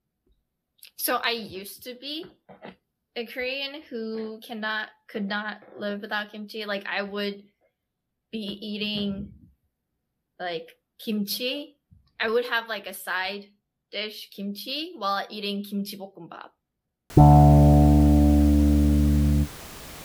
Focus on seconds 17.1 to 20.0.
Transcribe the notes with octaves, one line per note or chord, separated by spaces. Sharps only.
D2 D3